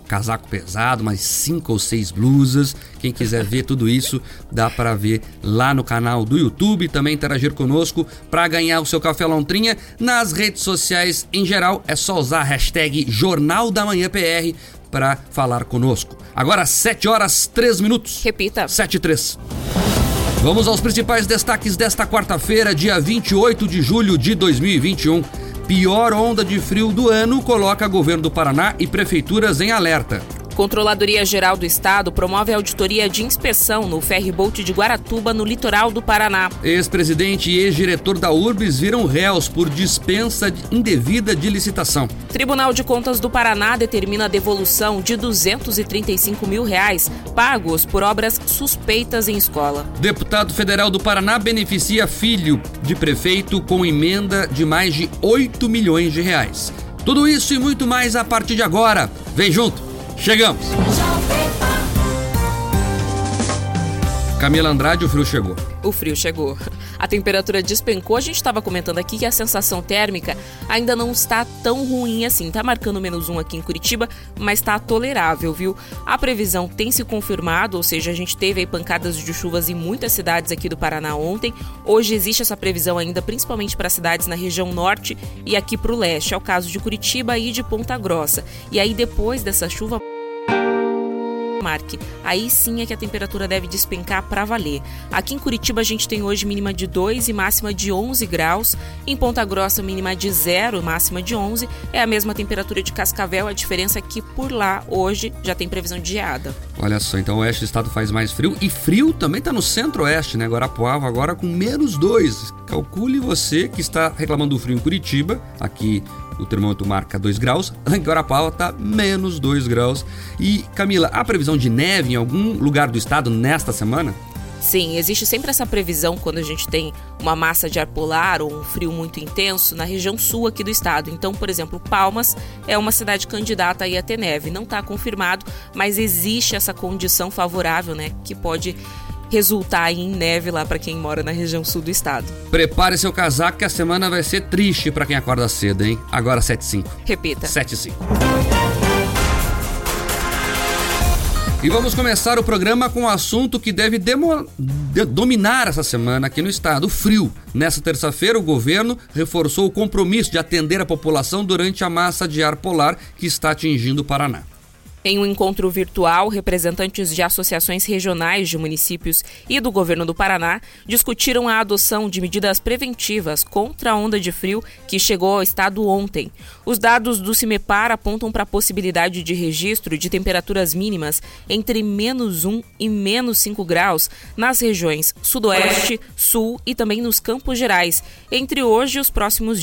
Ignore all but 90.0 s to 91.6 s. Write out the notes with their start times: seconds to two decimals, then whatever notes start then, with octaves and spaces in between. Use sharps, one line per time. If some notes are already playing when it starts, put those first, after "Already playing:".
Already playing: D4 A#4
90.48 A#3 D4 G4
91.15 A#4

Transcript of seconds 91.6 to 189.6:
Marque, aí sim é que a temperatura deve despencar para valer. Aqui em Curitiba gente tem hoje mínima de 2 e máxima de 11 graus. Em Ponta Grossa, mínima de 0, máxima de 11. É a mesma temperatura de Cascavel, a diferença é que por lá hoje já tem previsão de geada. Olha só, então o oeste do estado faz mais frio e frio também está no centro-oeste, né? Guarapuava agora com menos 2. Calcule você que está reclamando do frio em Curitiba, aqui o termômetro marca 2 graus, em Guarapuava está menos 2 graus. E Camila, há previsão de neve em algum lugar do estado nesta semana? Sim, existe sempre essa previsão quando a gente tem uma massa de ar polar ou um frio muito intenso na região sul aqui do estado. Então, por exemplo, Palmas é uma cidade candidata a ter neve. Não está confirmado, mas existe essa condição favorável, né, que pode resultar em neve lá para quem mora na região sul do estado. Prepare seu casaco que a semana vai ser triste para quem acorda cedo, hein? Agora 7:05. Repita. 7:05. E vamos começar o programa com um assunto que deve demo, de, dominar essa semana aqui no estado: o frio. Nessa terça-feira, o governo reforçou o compromisso de atender a população durante a massa de ar polar que está atingindo o Paraná. Em um encontro virtual, representantes de associações regionais de municípios e do governo do Paraná discutiram a adoção de medidas preventivas contra a onda de frio que chegou ao estado ontem. Os dados do CIMEPAR apontam para a possibilidade de registro de temperaturas mínimas entre menos 1 e menos 5 graus nas regiões Sudoeste, Sul e também nos Campos Gerais, entre hoje e os próximos